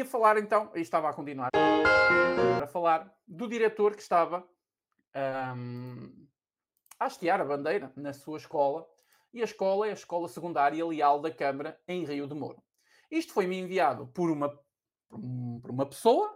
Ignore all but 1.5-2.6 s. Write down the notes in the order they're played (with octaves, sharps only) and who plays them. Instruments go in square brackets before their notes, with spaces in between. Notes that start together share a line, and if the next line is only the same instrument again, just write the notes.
[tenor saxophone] D#3 [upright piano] G#4 G#5
[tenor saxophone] C5 [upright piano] F6
[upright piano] F3 [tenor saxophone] C4
[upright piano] B2 F#3 [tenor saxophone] A#3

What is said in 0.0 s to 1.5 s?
falar então, e estava a continuar